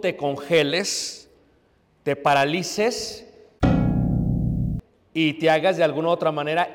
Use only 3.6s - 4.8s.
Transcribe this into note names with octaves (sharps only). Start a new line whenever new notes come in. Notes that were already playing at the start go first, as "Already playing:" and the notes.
D#1 B1 C#4